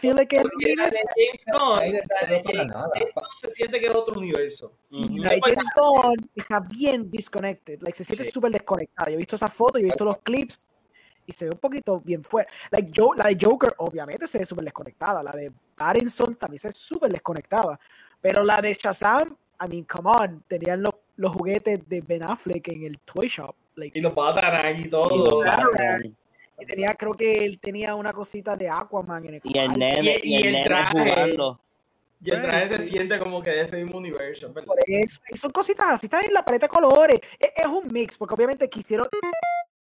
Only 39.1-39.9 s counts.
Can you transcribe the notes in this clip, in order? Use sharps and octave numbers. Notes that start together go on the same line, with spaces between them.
G#4
F4
E5
F5